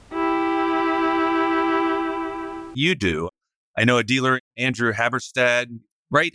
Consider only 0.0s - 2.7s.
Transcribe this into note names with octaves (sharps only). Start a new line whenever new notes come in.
E4 G4